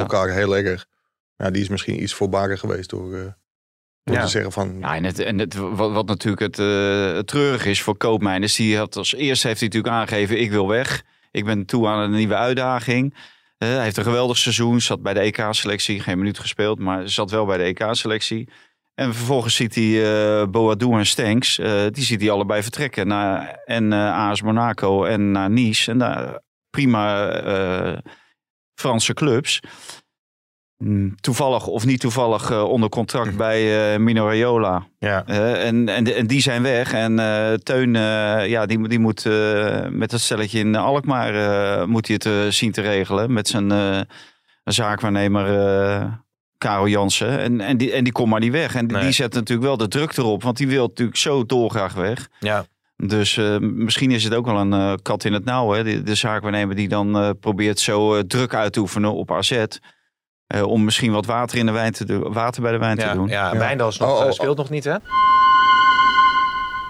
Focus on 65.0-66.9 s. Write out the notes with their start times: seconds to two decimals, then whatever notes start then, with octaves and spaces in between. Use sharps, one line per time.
65.10 C6 F#6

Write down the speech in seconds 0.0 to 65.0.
elkaar heel erg. Ja, die is misschien iets voorbarig geweest door, eh, Ja. te zeggen van Ja, en, het, en het, wat, wat natuurlijk het, eh, het treurig is voor Koopmijners. Die had als eerste heeft hij natuurlijk aangegeven, ik wil weg. Ik ben toe aan een nieuwe uitdaging. Eh, hij heeft een geweldig seizoen. Zat bij de EK-selectie. Geen minuut gespeeld, maar zat wel bij de EK-selectie. En vervolgens ziet hij eh Boadou en Stenks. eh, die ziet hij allebei vertrekken. Naar, en eh AS Monaco en naar Nice. En daar prima eh, Franse clubs. Mm, Toevallig of niet toevallig eh, onder contract bij eh Mino Raiola. Ja. Eh, en, en, en die zijn weg. En Teun, ja, die, die moet met dat stelletje in Alkmaar moet hij het zien te regelen. Met zijn zaakwaarnemer Karel Jansen. En, en, die, en die komt maar niet weg. En die, Nee. die zet natuurlijk wel de druk erop. Want die wil natuurlijk zo dolgraag weg. Ja. Dus misschien is het ook wel een kat in het nauw. Hè? De, de zaakwaarnemer die dan probeert zo druk uit te oefenen op AZ. Eh, om misschien wat water, in de wijn te doen, water bij de wijn te doen. ja, Ja. Wijndal is nog, Oh, oh, eh, oh. speelt nog niet, hè?